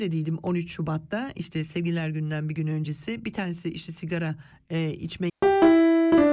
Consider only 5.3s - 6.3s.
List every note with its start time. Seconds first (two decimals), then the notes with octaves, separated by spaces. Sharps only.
5.42 G4
5.62 E4
6.12 E4
6.18 D4